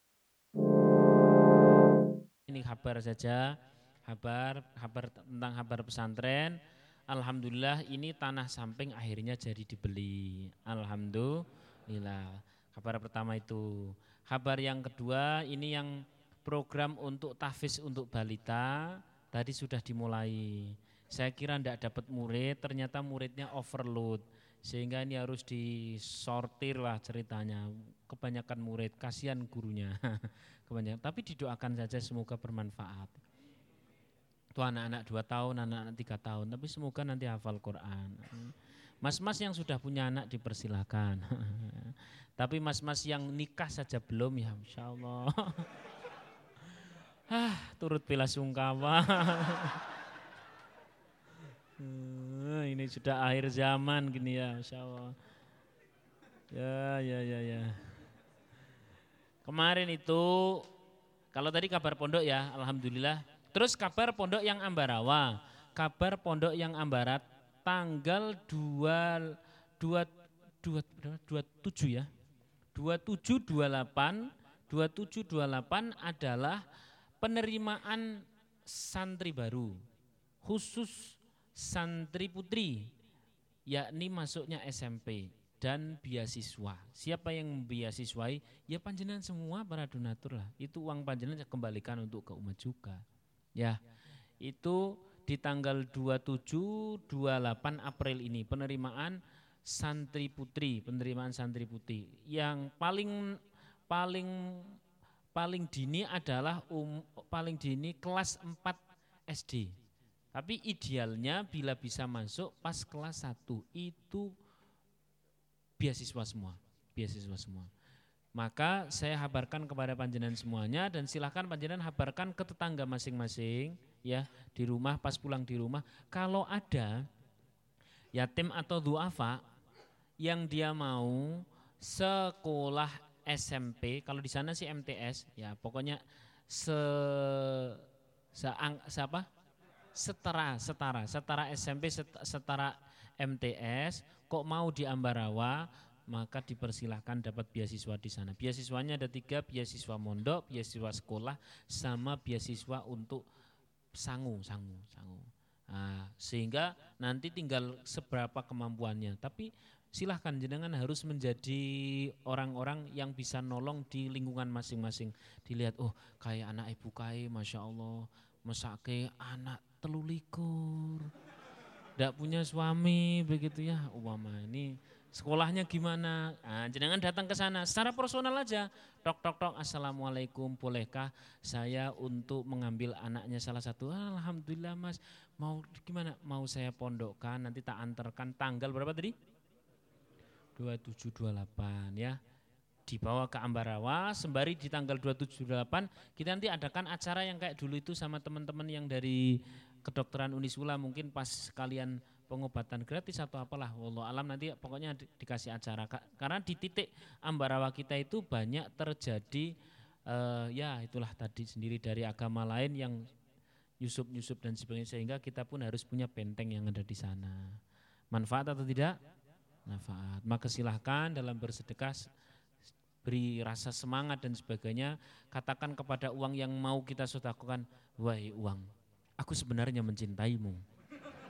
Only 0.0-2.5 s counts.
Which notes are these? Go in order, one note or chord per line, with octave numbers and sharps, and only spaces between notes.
D3 F3 G#3 A3 G4 C5